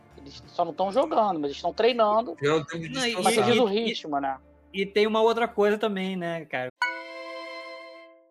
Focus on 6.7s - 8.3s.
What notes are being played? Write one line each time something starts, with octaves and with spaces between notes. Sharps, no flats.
E4 C5 B5 C6 F#6 C#7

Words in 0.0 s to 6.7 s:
Eles só não estão jogando, mas eles estão treinando. Eu não tenho de mas diz o ritmo, né? E tem uma outra coisa também, né, cara?